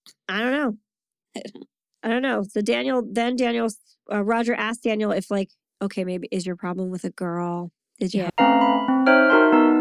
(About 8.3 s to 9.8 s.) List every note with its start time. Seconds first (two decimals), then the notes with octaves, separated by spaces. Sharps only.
8.38 A3 C4 C#4 B4 F5 A#5
8.61 B5
8.88 C4
9.07 D#4 C5 C#5 E5 G5 F6
9.30 D#4 F#4 A#4 E5 A5 C6
9.52 B3 D#4 B4 A5 E6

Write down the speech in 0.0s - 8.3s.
I don't know. I don't- know. So Daniel, then Daniel, uh, Roger asked Daniel if like, okay, maybe is your problem with a girl? Did you Yeah.